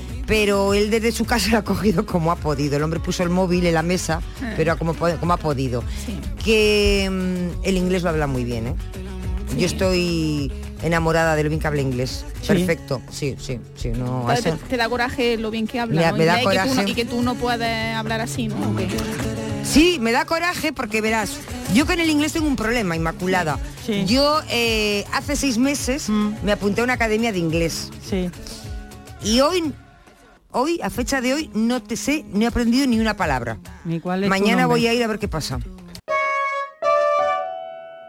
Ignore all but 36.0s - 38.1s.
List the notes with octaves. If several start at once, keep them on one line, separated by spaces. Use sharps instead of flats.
C#5 D#5
D5 E5
F#5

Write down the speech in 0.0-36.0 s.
Pero él desde su casa lo ha cogido como ha podido. El hombre puso el móvil en la mesa, Ah. pero como, ha podido. Que mm, el inglés lo habla muy bien, ¿eh? Yo estoy enamorada de lo bien que habla inglés. Sí. Perfecto. Sí, sí, sí. No, eso- te, te da coraje lo bien que habla, Me da- ¿no? me da Y que tú no- coraje. y que tú no puedes hablar así, ¿no? Sí, me da coraje porque verás, yo con el inglés tengo un problema, Inmaculada. Yo eh, hace seis meses me apunté a una academia de inglés. Sí. Y hoy, hoy, a fecha de hoy, no te sé, no he aprendido ni una palabra. Ni cuál es Mañana voy a ir a ver qué pasa.